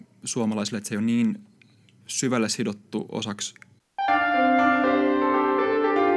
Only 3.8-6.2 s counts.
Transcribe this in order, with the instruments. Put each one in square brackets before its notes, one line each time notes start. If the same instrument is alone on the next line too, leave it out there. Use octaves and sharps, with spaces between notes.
[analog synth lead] G5
[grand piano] D4 [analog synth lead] F5
[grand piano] C4
D4
[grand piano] G4 [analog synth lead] C5
[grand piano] A4
G4
[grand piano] D4 [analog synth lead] A4
[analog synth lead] G4
[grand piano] F4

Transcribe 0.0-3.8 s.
suomalaisille, että se ei ole niin syvälle sidottu osaksi